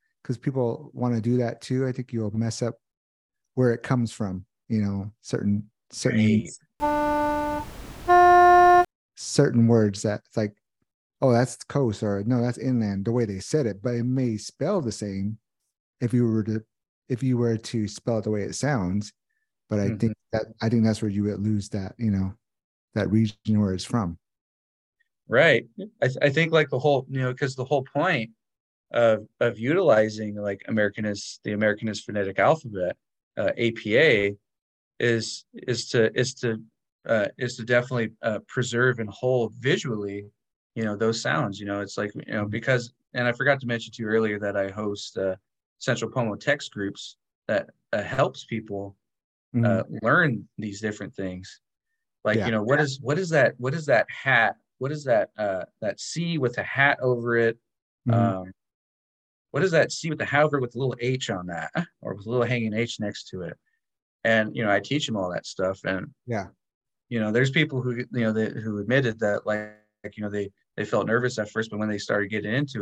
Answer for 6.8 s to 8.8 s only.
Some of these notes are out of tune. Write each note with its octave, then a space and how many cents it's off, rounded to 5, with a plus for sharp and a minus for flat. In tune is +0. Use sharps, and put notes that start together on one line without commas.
D4 +15
F4 +30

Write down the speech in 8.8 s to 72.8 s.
certain words that it's like oh that's coast or no that's inland the way they said it but it may spell the same if you were to if you were to spell it the way it sounds but i mm-hmm. think that i think that's where you would lose that you know that region where it's from right i, th- I think like the whole you know because the whole point of of utilizing like americanist the americanist phonetic alphabet uh, apa is is to is to uh, is to definitely uh, preserve and hold visually, you know, those sounds. You know, it's like you know because and I forgot to mention to you earlier that I host uh, Central Pomo text groups that uh, helps people uh, mm-hmm. learn these different things. Like yeah. you know, what is what is that? What is that hat? What is that uh, that C with a hat over it? Mm-hmm. Um, what is that C with the however with a little H on that? Or with a little hanging H next to it? and you know i teach them all that stuff and yeah. you know there's people who you know they, who admitted that like, like you know they they felt nervous at first but when they started getting into